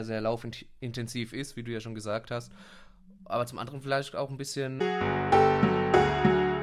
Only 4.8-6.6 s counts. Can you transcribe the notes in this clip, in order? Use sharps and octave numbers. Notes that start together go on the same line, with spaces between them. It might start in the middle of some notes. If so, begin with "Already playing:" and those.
Already playing: F#3 F#4 G#4
G1
G1 G4 A4
F#3
D2 F#4 G#4
F#3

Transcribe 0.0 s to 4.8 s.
sehr laufintensiv ist, wie du ja schon gesagt hast. Aber zum anderen vielleicht auch ein bisschen